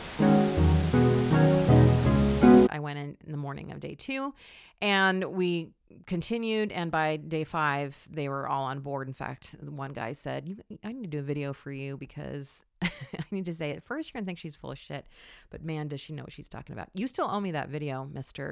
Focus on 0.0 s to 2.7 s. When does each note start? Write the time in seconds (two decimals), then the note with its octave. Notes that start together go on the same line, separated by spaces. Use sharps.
0.19 D#3 G#3 C#4 F#4
0.57 E2 D#3 F#3
0.93 B2 G#3 B3 F#4
1.31 D#3 F#3 C#4
1.68 E2 B2 G#3 D#4
2.05 C#2 C#3 G#3
2.41 C#3 G#3 B3 F#4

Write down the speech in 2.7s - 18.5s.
I went in, in the morning of day two and we continued. And by day five, they were all on board. In fact, one guy said, I need to do a video for you because I need to say it. First, you're going to think she's full of shit, but man, does she know what she's talking about. You still owe me that video, mister.